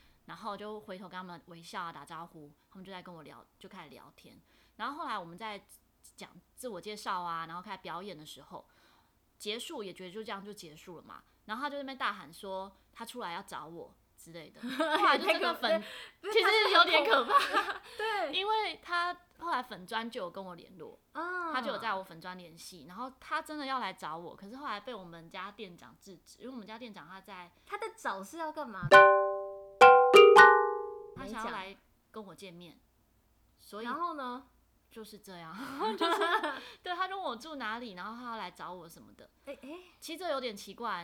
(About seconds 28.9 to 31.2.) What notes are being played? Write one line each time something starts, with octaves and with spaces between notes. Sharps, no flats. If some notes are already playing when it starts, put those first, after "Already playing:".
G4 D5 G5 C6 F#6 D7
B4 F#5 G5 C6 F6 E7
G4 G#4 A#4 D#6 D7 F7
G#5 A5 C6 D6 F#6 A#6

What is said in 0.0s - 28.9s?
然后就回头跟他们微笑啊打招呼，他们就在跟我聊，就开始聊天。然后后来我们在讲自我介绍啊，然后开始表演的时候，结束也觉得就这样就结束了嘛。然后他就在那边大喊说他出来要找我。之类的，后来就真的粉，其实有点可怕。对，因为他后后来粉专就有跟我联络，哦，他就有在我粉专联系，然后他真的要来找我，可是后来被我们家店长制止，因为我们家店长他在，他的找是要干嘛？